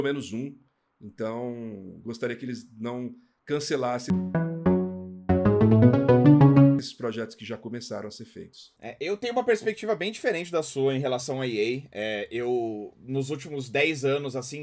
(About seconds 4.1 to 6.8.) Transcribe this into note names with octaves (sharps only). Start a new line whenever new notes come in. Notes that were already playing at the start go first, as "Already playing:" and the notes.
Already playing: F#2 F#3
E3
F#2 F#3
F#2 F#3
G#2 G#3
A2 A3
A2 A3
B2 B3
C#3 C#4
B2 B3
D3 D4
C#3 C#4
C#3 C#4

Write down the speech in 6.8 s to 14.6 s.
esses projetos que já começaram a ser feitos. É, eu tenho uma perspectiva bem diferente da sua em relação à EA. É, eu, nos últimos 10 anos, assim,